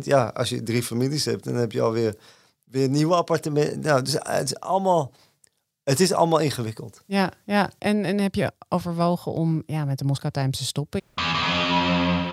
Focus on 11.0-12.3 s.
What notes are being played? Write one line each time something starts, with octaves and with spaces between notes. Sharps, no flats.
E2
E2
F2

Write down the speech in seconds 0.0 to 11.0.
Ja, als je drie families hebt, dan heb je alweer weer een nieuwe appartement. Nou, dus het is allemaal. Het is allemaal ingewikkeld. Ja, ja. En, en heb je overwogen om ja, met de Moscow Times te stoppen?